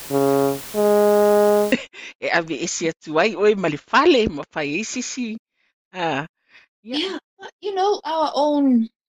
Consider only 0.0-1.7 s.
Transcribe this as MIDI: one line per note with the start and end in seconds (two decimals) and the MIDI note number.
0.11 0.53 49
0.76 1.66 56